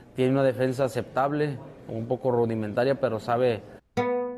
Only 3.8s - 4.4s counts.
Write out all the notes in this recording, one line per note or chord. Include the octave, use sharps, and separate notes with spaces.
B3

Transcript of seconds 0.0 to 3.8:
Tiene una defensa aceptable, un poco rudimentaria, pero sabe